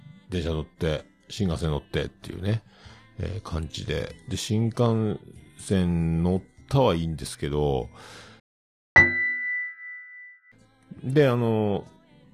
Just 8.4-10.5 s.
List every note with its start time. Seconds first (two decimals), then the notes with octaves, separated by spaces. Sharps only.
8.96 B6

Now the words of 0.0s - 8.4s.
電車乗って、新幹線乗ってっていうね、えー感じで。で、新幹線乗ったはいいんですけど、